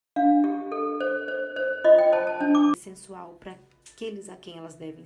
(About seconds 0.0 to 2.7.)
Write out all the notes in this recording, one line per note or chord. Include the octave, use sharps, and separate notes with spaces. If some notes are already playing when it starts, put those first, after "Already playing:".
D4 F5
G4
A4
C5
C5
C5
F4 D#5
G5
C5 A5
A5
D4 A5
D6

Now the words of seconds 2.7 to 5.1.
sensual para aqueles a quem elas devem